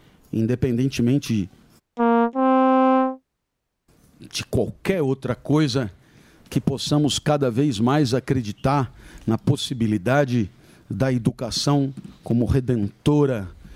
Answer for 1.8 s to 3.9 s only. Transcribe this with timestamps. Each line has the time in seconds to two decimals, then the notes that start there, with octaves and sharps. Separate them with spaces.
1.99 A#3
2.36 C4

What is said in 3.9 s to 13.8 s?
de qualquer outra coisa, que possamos cada vez mais acreditar na possibilidade da educação como redentora